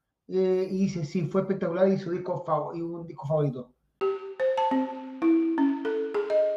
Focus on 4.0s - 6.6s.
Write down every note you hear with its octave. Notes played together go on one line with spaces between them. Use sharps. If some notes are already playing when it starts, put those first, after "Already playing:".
G4
C5
A5
C4
E4
C#4
A4
G#4
D#5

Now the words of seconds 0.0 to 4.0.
eh, y dice, sí, fue espectacular y su disco favorito, y un disco favorito.